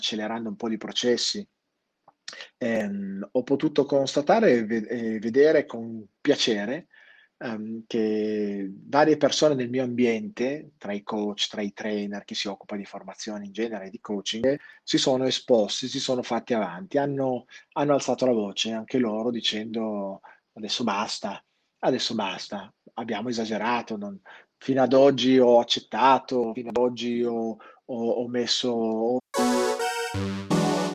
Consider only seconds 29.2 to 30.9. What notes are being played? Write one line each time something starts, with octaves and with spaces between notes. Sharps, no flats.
B3 F#4 A4 B4 C#5
A#4 F#5 G6 E7
G2
E3 F#3 G#3 D4 F#4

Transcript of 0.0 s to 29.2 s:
accelerando un po' di processi, ehm, ho potuto constatare e vedere con piacere ehm, che varie persone nel mio ambiente, tra i coach, tra i trainer, chi si occupa di formazione in genere, di coaching, si sono esposti, si sono fatti avanti, hanno, hanno alzato la voce anche loro dicendo adesso basta, adesso basta, abbiamo esagerato, non, fino ad oggi ho accettato, fino ad oggi ho, ho, messo, ho